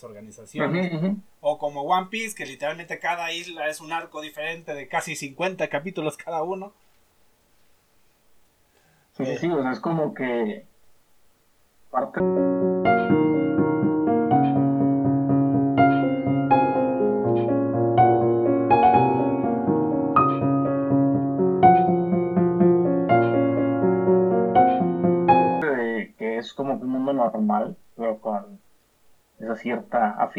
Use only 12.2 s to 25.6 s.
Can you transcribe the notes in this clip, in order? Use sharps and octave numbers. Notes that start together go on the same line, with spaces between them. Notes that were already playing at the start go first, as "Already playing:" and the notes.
Already playing: F#3 C#4
C#4
F#3
A#3 F5
D#3
C#4
D#3
D#3
A#3
C#3 F#5
C#3
C#3
C#3
C#3
C#3
C#3 F5
C4
C#3
C4 G#5
C4
G#3
A#2
C#4
A#2
A#2 F#5
A#2
C#4
A#3 G#5
F#5
C3 G#5
C#4
A#3
D#3
C#4
C#3 D#6
C#3
C#4
C#3
C#3
F#3
F3 F#5
F3
F3
F3
F3
C#4
A#2 F5
C#4
C#4
F#3
F#3
A#3
C4 F#5
F3
F3
C4 G#5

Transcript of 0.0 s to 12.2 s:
organizaciones, o como One Piece, que literalmente cada isla es un arco diferente de casi 50 capítulos cada uno. Sí, sí, sí, o sea, es como que parte